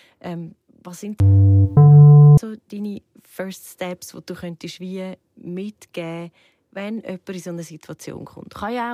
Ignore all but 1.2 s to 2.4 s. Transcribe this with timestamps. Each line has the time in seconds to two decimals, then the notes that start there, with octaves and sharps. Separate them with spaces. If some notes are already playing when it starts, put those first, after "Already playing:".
Already playing: G2
1.77 D3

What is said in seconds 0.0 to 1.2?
Ähm, was sind